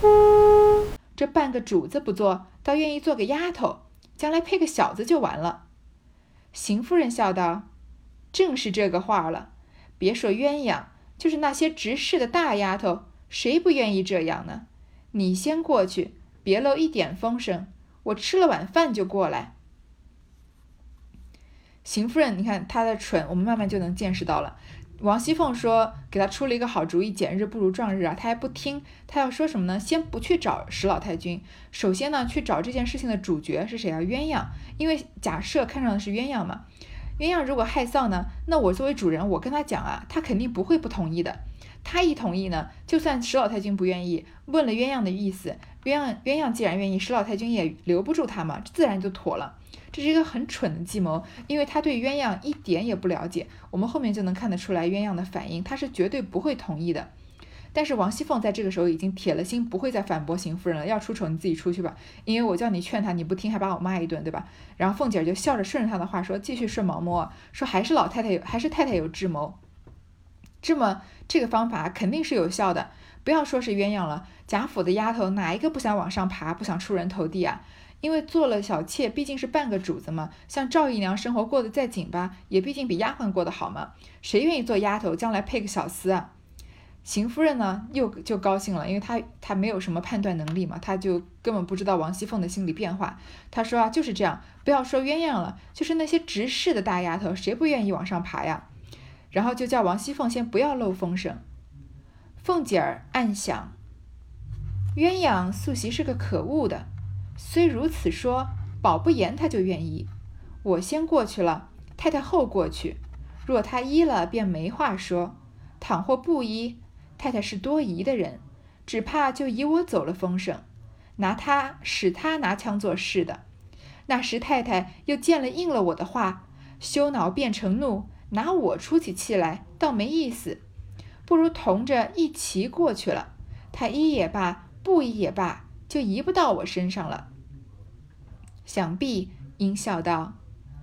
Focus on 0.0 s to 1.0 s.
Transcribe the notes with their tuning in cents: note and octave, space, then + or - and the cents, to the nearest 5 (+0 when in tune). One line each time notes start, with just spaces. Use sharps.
G#4 +15